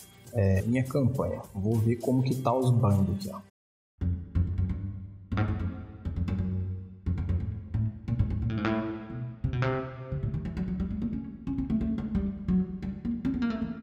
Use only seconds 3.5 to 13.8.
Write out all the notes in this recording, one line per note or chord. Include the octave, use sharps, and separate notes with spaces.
F2
F2
F#2
F#2
G2
G2
G#2
G2
F2
E2
F2
F#2
F#2
F2
E2
F2
G#2
A2
A#2
G#2
G2
A#2
A2
G#2
A2
B2
C3
B2
C3
C#3
A2
D#3
E3
F#3
F#3
G3
G#3
A#3
C#4
C#4
C4
A3
A3
G#3
G3
F#3
G3
A#3
C4
B3
A#3
A3
E3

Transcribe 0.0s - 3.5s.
é, minha campanha. Vou ver como que tá os bandos aqui, ó.